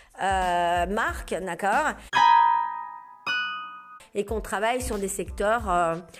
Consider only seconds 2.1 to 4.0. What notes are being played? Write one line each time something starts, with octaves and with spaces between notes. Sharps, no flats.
G#5 A#5 B5 D#6 G6 G#6
D#6 F#6